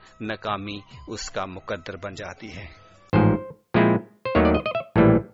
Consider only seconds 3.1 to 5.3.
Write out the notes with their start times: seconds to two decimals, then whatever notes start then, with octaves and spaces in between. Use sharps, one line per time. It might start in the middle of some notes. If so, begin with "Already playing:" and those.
3.13 A1 G#2 F3 C5
3.74 A#2 F3 G#3 C4 E4
4.25 C5
4.35 D#2 D#3 F#3 A3 C#5
4.45 D5
4.54 D#5
4.66 D#5
4.75 E5
4.96 A#1 A2 E3 G3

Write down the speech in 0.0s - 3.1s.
ناکامی اس کا مقدر بن جاتی ہے۔